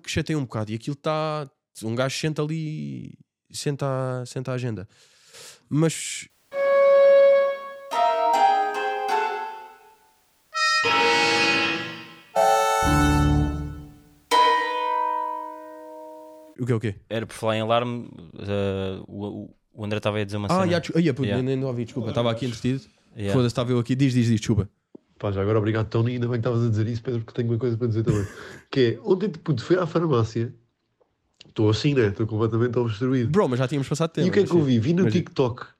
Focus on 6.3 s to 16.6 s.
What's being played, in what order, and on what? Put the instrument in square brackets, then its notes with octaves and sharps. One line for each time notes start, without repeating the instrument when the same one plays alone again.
[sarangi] C#5
[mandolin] D#4 A#4 E5 F5
D#4 G#4 G5
G#4 C5 G5
F#4 G#4 A4 F#5
[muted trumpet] D#5 [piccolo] E6
[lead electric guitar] A#2 E3 [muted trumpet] C#4 [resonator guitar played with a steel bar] A#4 [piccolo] D#7
[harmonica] A4 F#5 [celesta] C#5 E5 G5
[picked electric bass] D1 A1 D3
[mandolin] D#4 B4 B5